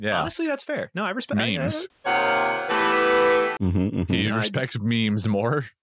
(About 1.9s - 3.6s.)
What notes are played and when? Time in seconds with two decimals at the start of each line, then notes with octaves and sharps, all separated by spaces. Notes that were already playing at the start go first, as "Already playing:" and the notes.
2.05 C3 D#3 A#3 F4 C#5 F#5
2.69 E3 A3 B3 G4 B4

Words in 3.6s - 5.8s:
I- Mhm, mhm. He I- respects memes more.